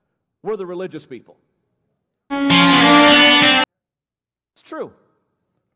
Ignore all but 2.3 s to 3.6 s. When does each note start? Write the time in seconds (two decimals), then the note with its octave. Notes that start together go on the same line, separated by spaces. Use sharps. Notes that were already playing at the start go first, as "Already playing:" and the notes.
Already playing: C#4
2.51 F3
2.73 B3
2.81 A#3 D4
3.06 C4
3.12 B3
3.42 C4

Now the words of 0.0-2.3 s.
were the religious people.